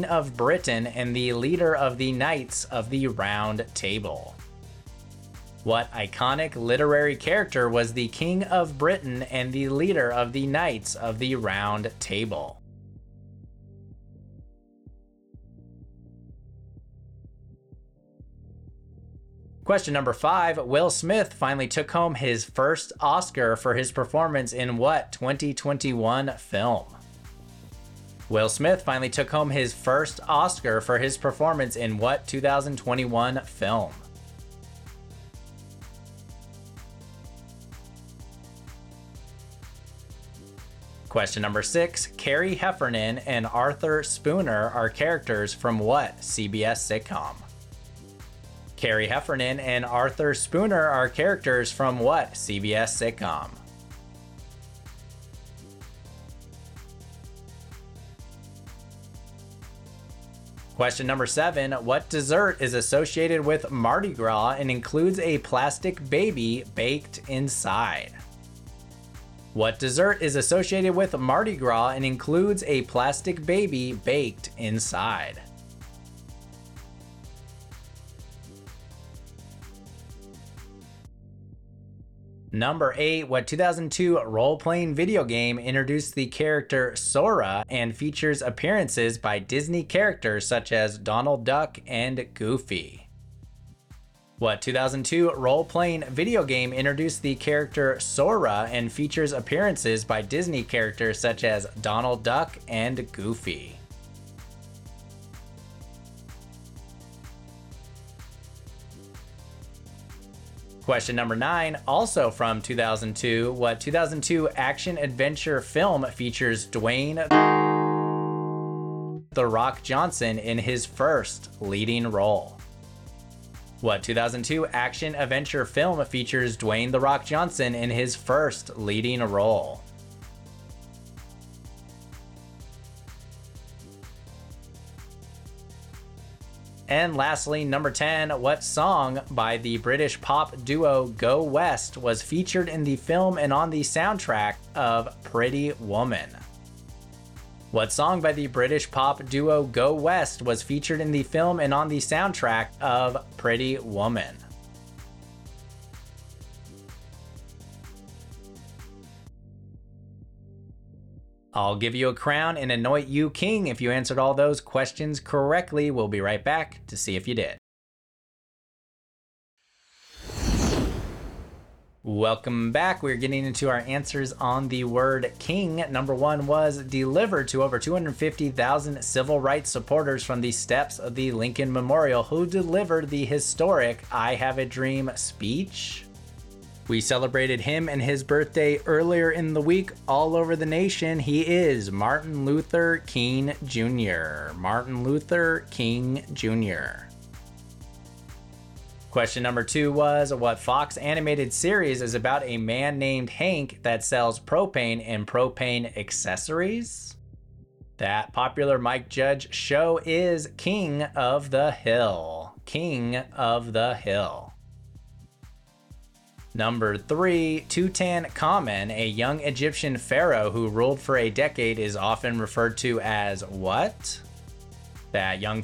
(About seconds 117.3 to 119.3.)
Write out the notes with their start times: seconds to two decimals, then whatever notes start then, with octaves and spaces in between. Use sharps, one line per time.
117.31 D#3 G#3 D#4 F#4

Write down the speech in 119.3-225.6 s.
The Rock Johnson in his first leading role? What 2002 action adventure film features Dwayne The Rock Johnson in his first leading role? And lastly, number 10, what song by the British pop duo Go West was featured in the film and on the soundtrack of Pretty Woman? What song by the British pop duo Go West was featured in the film and on the soundtrack of Pretty Woman? I'll give you a crown and anoint you king if you answered all those questions correctly. We'll be right back to see if you did. Welcome back. We're getting into our answers on the word king. Number one was delivered to over 250,000 civil rights supporters from the steps of the Lincoln Memorial who delivered the historic I Have a Dream speech. We celebrated him and his birthday earlier in the week all over the nation. He is Martin Luther King Jr. Martin Luther King Jr. Question number two was What Fox animated series is about a man named Hank that sells propane and propane accessories? That popular Mike Judge show is King of the Hill. King of the Hill. Number three, Tutankhamun, a young Egyptian pharaoh who ruled for a decade, is often referred to as what? That young